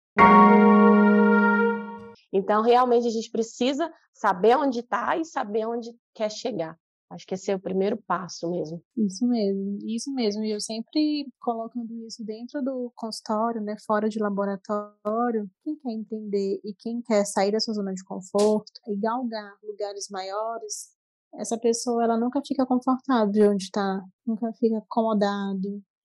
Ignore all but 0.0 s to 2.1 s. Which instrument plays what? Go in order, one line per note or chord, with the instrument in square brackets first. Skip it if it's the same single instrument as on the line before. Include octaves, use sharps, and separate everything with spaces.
[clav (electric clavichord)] F#3 A#3 [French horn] G#3 [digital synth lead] A#4 [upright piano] A#5 C#6 C7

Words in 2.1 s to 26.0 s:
Então, realmente, a gente precisa saber onde está e saber onde quer chegar. Acho que esse é o primeiro passo mesmo. Isso mesmo, isso mesmo. E eu sempre colocando isso dentro do consultório, né, fora de laboratório, quem quer entender e quem quer sair da sua zona de conforto e galgar lugares maiores, essa pessoa ela nunca fica confortável onde está, nunca fica acomodado.